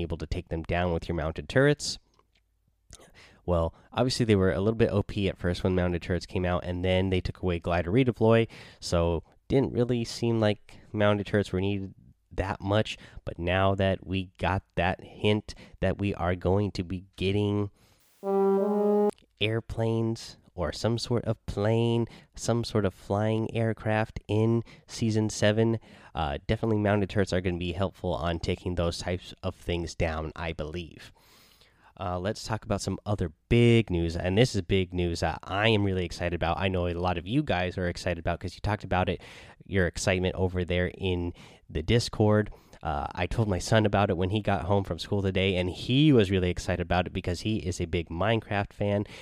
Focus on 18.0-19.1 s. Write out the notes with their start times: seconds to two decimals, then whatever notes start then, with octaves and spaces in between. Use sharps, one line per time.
18.24 G3
18.61 G#3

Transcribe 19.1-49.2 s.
airplanes or some sort of plane, some sort of flying aircraft in season seven, uh, definitely mounted turrets are going to be helpful on taking those types of things down, I believe. Uh, let's talk about some other big news. And this is big news that I am really excited about. I know a lot of you guys are excited about because you talked about it, your excitement over there in the Discord. Uh, I told my son about it when he got home from school today, and he was really excited about it because he is a big Minecraft fan.